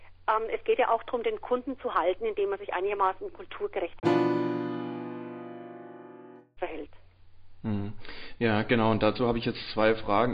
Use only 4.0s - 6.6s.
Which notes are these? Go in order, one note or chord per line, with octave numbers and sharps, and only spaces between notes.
B2 E3 F3 B3 D4 F4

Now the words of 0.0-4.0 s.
Ähm, es geht ja auch darum, den Kunden zu halten, indem er sich einigermaßen kulturgerecht